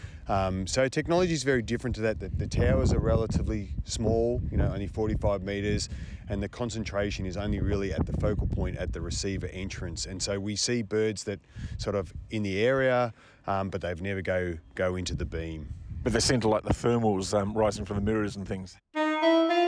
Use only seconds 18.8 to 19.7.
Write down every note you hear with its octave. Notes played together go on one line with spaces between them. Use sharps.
D#4
E4
F4